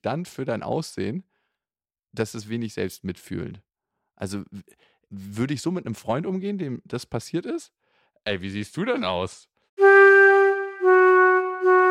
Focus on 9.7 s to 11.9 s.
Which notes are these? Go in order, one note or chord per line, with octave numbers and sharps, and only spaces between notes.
G4
F#4
F#4